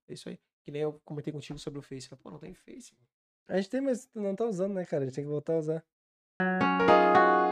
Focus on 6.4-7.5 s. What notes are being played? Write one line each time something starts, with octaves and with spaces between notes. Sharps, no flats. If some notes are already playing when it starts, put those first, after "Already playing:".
Already playing: F#3
C#4
A#4
D#4 F4 G#4
F#4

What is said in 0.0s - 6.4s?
É isso aí. Que nem eu comentei contigo sobre o Face. Pô, não tem Face. mano. A gente tem, mas não tá usando, né, cara? A gente tem que voltar a usar.